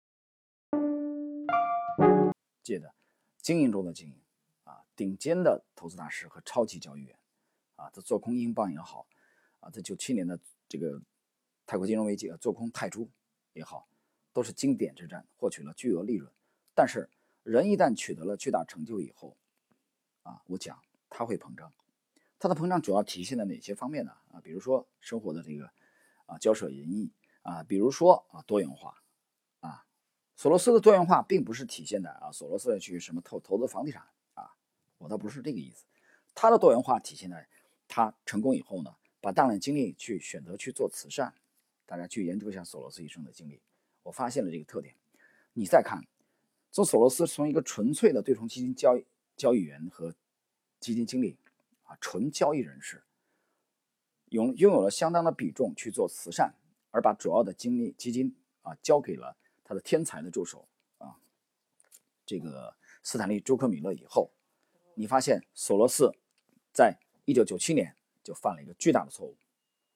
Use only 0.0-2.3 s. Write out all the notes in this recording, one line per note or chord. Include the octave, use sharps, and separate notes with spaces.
D4
F5 D6
D#3 F#3 D4 F#4 G#4